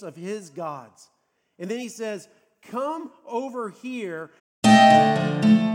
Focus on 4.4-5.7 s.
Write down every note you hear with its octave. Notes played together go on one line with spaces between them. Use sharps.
A3 D#5 G5
D3
F3
A3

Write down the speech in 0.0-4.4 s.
of his gods. And then he says, Come over here,